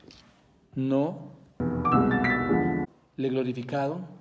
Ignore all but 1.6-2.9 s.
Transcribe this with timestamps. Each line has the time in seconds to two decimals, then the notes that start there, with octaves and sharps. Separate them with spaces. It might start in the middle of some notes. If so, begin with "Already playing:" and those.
Already playing: F1 E2 B2
1.85 D6
1.92 C2 B2 G#3 E6
2.11 A6
2.24 B6
2.30 A6
2.49 E2 D3 F3 G#3